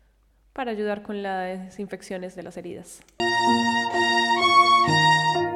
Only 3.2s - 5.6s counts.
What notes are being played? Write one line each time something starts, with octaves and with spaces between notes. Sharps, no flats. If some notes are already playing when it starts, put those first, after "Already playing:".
Already playing: A#2 F4 A#5
A#3
F4 A#5
F4 C#6
D#3 A#5
F4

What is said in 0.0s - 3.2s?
para ayudar con las infecciones de las heridas.